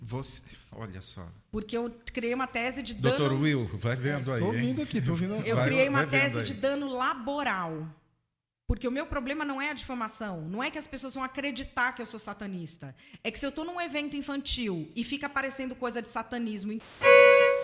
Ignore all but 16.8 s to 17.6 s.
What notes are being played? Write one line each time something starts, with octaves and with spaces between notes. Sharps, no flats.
B4 C#5